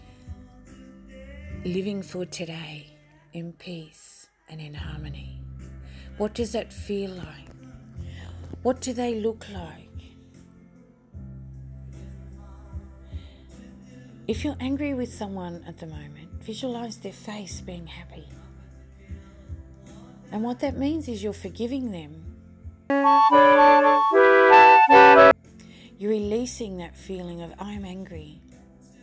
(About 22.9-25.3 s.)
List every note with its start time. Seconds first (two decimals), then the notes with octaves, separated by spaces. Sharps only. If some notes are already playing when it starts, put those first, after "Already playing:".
Already playing: C#4
23.04 A5 C#6
23.30 D4 A4 C#5 G5 B5
23.57 A5 C#6
23.83 A5 C#6
24.10 E4 G4 B4
24.49 F#5 A5
24.89 C#4 G4 B4 F#5 A5
25.15 C#5 E5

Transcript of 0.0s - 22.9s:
living for today in peace and in harmony. What does that feel like? What do they look like? If you're angry with someone at the moment, visualize their face being happy. And what that means is you're forgiving them.